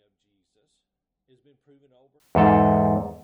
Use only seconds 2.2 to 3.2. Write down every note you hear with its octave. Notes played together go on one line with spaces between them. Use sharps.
E2 G#2 A4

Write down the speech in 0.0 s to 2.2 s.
of Jesus has been proven over